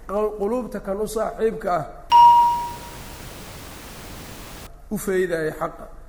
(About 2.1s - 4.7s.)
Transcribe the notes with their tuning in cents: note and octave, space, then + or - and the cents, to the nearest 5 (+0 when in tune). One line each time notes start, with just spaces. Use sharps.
A#5 +35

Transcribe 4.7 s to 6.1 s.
u faydaayo xaqa.